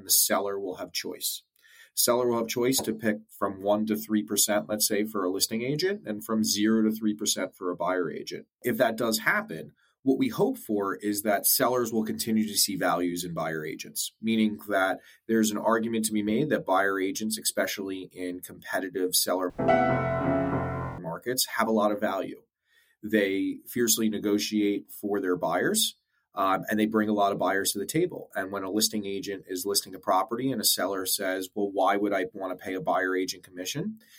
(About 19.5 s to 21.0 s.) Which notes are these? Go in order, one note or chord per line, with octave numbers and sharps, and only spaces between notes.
E2 C3 E3 A3
E5 F#5
F1
F2 C#3
F1